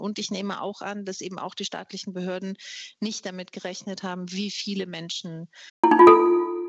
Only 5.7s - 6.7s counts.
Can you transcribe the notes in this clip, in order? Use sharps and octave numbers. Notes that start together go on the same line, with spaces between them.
E4
D#4
F4
A4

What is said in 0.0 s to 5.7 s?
Und ich nehme auch an, dass eben auch die staatlichen Behörden nicht damit gerechnet haben, wie viele Menschen